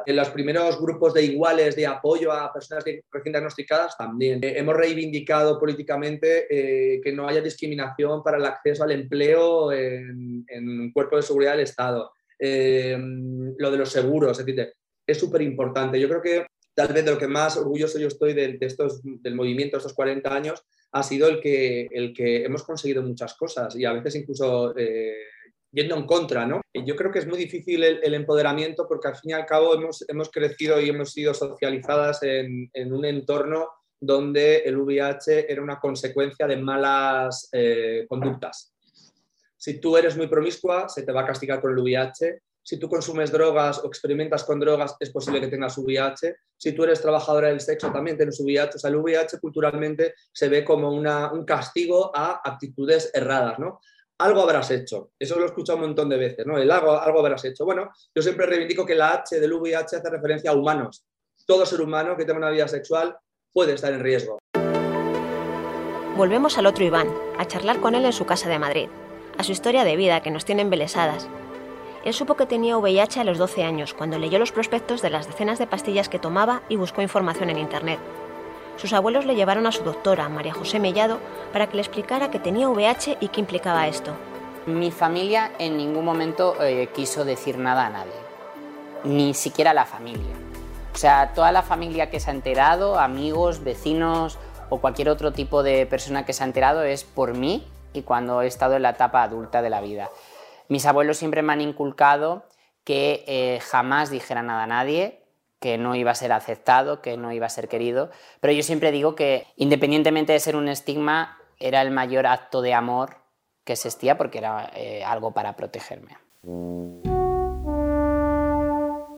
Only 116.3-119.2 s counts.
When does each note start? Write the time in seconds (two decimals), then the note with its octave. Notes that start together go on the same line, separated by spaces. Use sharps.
116.45 F2
117.05 F1 C2 F#4
117.66 D4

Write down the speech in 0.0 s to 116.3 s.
En los primeros grupos de iguales de apoyo a personas recién diagnosticadas también. Eh, hemos reivindicado políticamente eh, que no haya discriminación para el acceso al empleo en, en cuerpo de seguridad del Estado. Eh, lo de los seguros, decir, es súper importante. Yo creo que tal vez de lo que más orgulloso yo estoy de, estos, del movimiento estos 40 años ha sido el que, el que hemos conseguido muchas cosas y a veces incluso eh, yendo en contra, ¿no? Yo creo que es muy difícil el, empoderamiento porque al fin y al cabo hemos, hemos crecido y hemos sido socializadas en, un entorno donde el VIH era una consecuencia de malas eh, conductas. Si tú eres muy promiscua, se te va a castigar con el VIH si tú consumes drogas o experimentas con drogas, es posible que tengas VIH. Si tú eres trabajadora del sexo, también tienes VIH. O sea, el VIH culturalmente se ve como un castigo a actitudes erradas, ¿no? Algo habrás hecho. Eso lo he escuchado un montón de veces, ¿no? El algo, algo habrás hecho. Bueno, yo siempre reivindico que la H del VIH hace referencia a humanos. Todo ser humano que tenga una vida sexual puede estar en riesgo. volvemos al otro Iván, a charlar con él en su casa de Madrid, a su historia de vida que nos tiene embelesadas. Él supo que tenía VIH a los 12 años, cuando leyó los prospectos de las decenas de pastillas que tomaba y buscó información en Internet. Sus abuelos le llevaron a su doctora, María José Mellado, para que le explicara que tenía VIH y qué implicaba esto. Mi familia en ningún momento eh, quiso decir nada a nadie, ni siquiera la familia. O sea, toda la familia que se ha enterado, amigos, vecinos o cualquier otro tipo de persona que se ha enterado es por mí y cuando he estado en la etapa adulta de la vida. Mis abuelos siempre me han inculcado que eh, jamás dijera nada a nadie, que no iba a ser aceptado, que no iba a ser querido, pero yo siempre digo que independientemente de ser un estigma, era el mayor acto de amor que existía porque era eh, algo para protegerme.